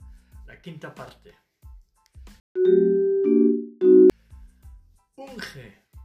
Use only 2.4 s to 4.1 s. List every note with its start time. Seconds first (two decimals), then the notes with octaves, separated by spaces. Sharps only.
2.55 F#4
2.65 F#3 A3 C4 G4
3.24 A#3 D4 F#4
3.81 G3 C4 D#4 F#4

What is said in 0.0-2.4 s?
La quinta parte.